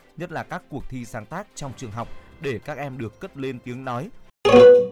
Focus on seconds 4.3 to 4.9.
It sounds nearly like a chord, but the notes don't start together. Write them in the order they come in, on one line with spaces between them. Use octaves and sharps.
G#4 C#5 B3 F#4 B4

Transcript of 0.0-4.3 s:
nhất là các cuộc thi sáng tác trong trường học để các em được cất lên tiếng nói,